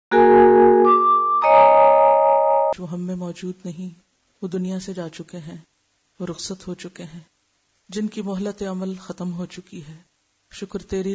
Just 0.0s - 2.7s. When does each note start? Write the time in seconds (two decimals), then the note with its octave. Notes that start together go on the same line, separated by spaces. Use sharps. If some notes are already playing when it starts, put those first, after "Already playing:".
0.11 A#3 F#4 G#4 A#4 G#5
0.85 D6
1.41 C#5 D#5 G#5 A#5 D#6